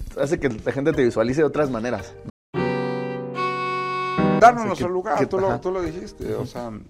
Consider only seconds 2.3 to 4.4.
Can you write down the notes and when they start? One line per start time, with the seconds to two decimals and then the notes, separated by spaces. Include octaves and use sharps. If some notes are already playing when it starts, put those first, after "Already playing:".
2.54 C#3 F#3 B3 G4
3.35 F#4
4.18 D#3 G3 B3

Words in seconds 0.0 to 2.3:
hace que la gente te visualice de otras maneras. ¿no?